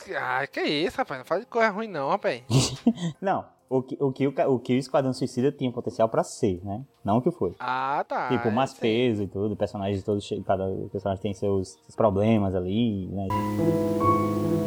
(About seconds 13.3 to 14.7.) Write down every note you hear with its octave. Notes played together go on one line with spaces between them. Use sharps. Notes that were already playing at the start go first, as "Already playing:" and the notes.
Already playing: G#2 B5
E3
G#2 C#6
E3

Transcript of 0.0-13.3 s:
Ah, que isso, rapaz. Não faz de coisa ruim não, rapaz. Não, o que o, que o, o, que o Esquadrão Suicida tinha potencial pra ser, né? Não o que foi. Ah, tá. Tipo, mais peso e tudo, personagens todos, cada personagem tem seus, seus problemas ali, né,